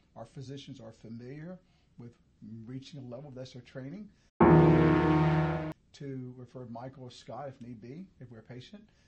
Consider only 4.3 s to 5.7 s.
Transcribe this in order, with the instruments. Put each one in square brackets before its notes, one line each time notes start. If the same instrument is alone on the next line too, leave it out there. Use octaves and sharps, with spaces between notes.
[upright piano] B1 E2 F3 [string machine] D#3